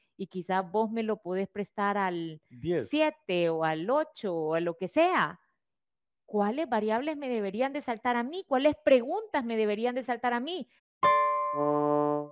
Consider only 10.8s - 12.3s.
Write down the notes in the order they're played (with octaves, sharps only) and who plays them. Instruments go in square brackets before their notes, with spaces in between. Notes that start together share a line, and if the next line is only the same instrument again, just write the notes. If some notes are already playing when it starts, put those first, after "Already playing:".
[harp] D5 C6
[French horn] D3